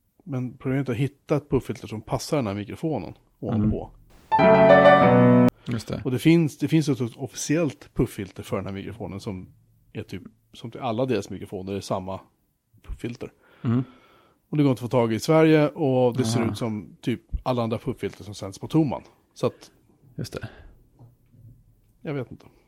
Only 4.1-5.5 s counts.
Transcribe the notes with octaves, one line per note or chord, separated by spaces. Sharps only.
A5
C#3 F#3 A3 E5 G5
E5 G5
D5 F#5
D5 F#5
B2 F#3 B3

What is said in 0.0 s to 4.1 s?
Men problemet är att hitta ett pufffilter som passar den här mikrofonen ovanpå.